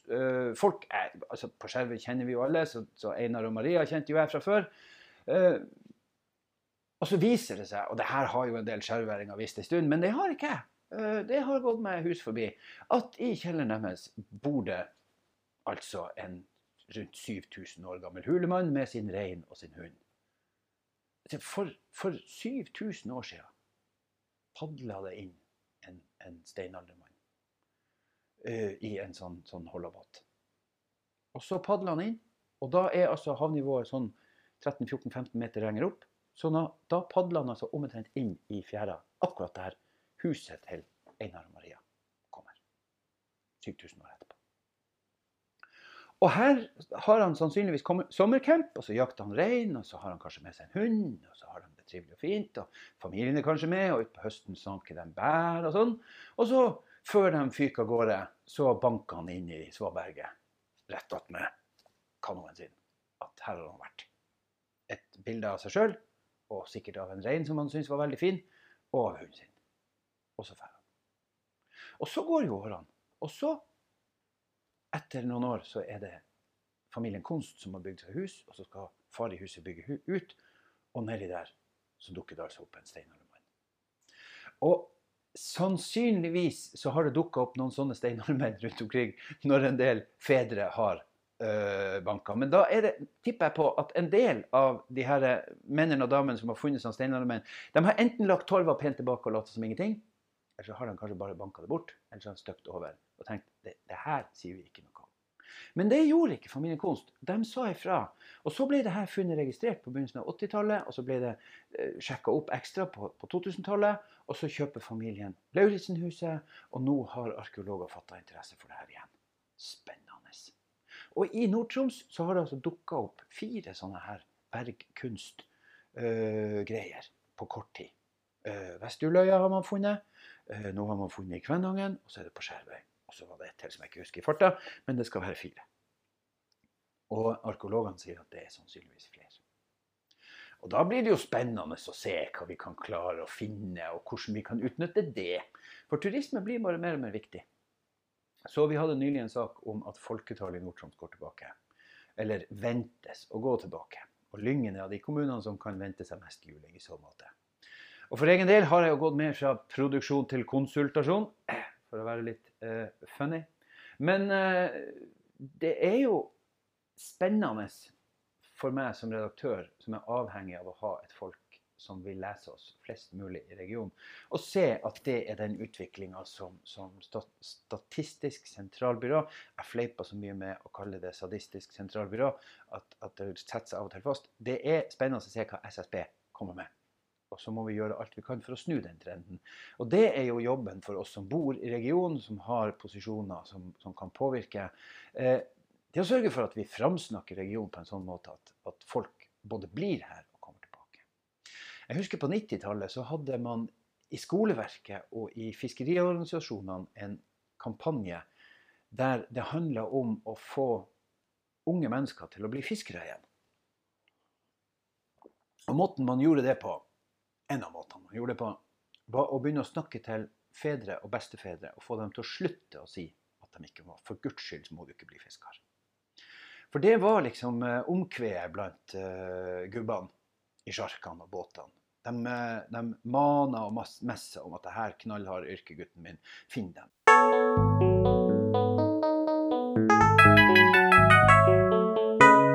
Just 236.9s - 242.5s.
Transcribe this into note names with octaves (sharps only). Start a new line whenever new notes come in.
B3 A4 C#5
B3
G#1
F#3
B3
G#2
B3
D#4
D#4
D#4
B3
A2
G#4
G#1 A4
E5 G#5
G#2
G#5 B5
F#3
G#5 B5
F#3 F#5 A5
E5 G#5
G#1
D#5 F#5
G#1
C#5 E5
F#3
A3
A3
C#3 B4 D#5